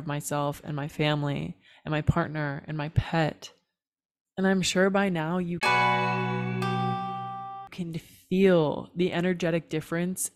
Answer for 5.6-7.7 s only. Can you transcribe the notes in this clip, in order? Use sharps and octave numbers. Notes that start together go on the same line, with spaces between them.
B1 F#4 B4 D5 G#5
G4